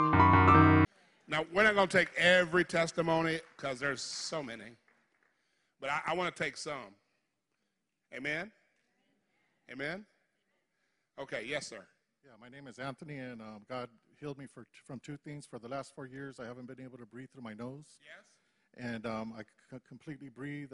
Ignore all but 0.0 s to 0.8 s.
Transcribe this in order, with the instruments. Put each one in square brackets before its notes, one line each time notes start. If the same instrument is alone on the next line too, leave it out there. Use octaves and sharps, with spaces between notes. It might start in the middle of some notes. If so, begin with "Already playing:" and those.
Already playing: [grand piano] D#3 C6 D6
F#2
B5 C#6
F#2
D6 E6
D#3